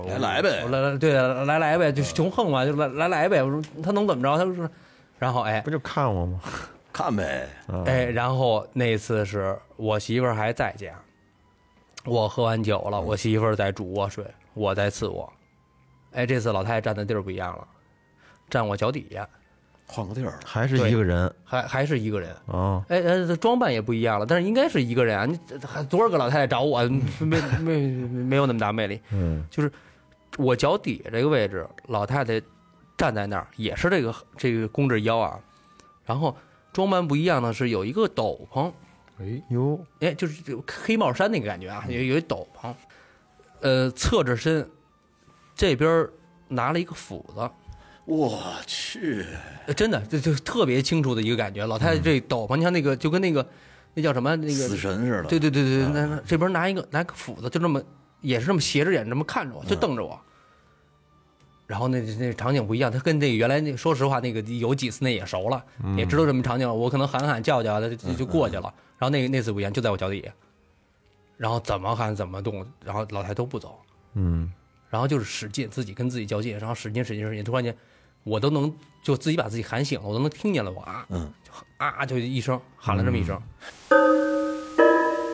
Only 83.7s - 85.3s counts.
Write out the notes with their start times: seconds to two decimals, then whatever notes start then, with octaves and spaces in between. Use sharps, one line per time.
83.91 D#4 C5 C#5 D#6
84.78 E4 F4 A#4 D5 D#5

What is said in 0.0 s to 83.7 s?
我来来呗我来来对来来呗，就穷横嘛，就来来来呗。我说他能怎么着？他说，然后哎不就看我吗？看呗， 啊哎，然后那次是我媳妇儿还在家，我喝完酒了，我媳妇儿在主卧睡，我在次卧。哎，这次老太太站的地儿不一样了，站我脚底下，换个地儿了。还是一个人还还是一个人。啊？哎哎，这装扮也不一样了，但是应该是一个人啊！你这还多少个老太太找我，没没没有那么大魅力。嗯就是我脚底下这个位置，老太太站在那儿，也是这个这个弓着腰啊，然后装扮不一样的是有一个斗篷，哎，呦，哎，就是这个黑帽衫那个感觉啊，有有一斗篷，呃，侧着身，这边拿了一个斧子，我去，呃真的，这就特别清楚的一个感觉。老太太这斗篷，你看那个就跟那个那叫什么那个死神似的。对对对对，那那这边拿一个拿个斧子，就这么也是这么斜着眼这么看着我，就瞪着我。然后那那场景不一样，他跟那原来那说实话那个有几次那也熟了，也知道这么场景了，我可能喊喊叫叫的就就过去了。然后那那次不一样，就在我脚底下，然后怎么喊怎么动，然后老太都不走，嗯，然后就是使劲自己跟自己较劲，然后使劲使劲使劲，突然间我都能就自己把自己喊醒了，我都能听见了，我啊，嗯，就啊就一声喊了这么一声，